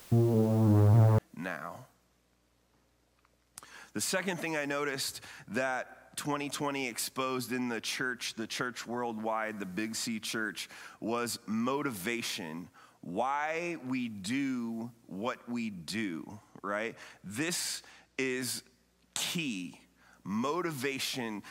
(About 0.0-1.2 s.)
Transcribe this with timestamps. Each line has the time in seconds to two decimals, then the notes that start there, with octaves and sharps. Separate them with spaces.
0.12 A#2
0.34 A2
0.67 G#2
0.93 A#2
1.00 A2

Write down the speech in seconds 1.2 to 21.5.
now. The second thing I noticed that 2020 exposed in the church, the church worldwide, the Big C church, was motivation. Why we do what we do, right? This is key motivation.